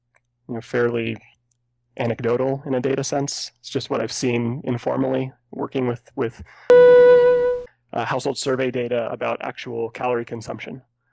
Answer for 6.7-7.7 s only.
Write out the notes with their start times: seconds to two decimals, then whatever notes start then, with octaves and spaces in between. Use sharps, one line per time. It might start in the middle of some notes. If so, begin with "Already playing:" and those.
Already playing: B4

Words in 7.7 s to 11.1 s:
uh, household survey data about actual calorie consumption.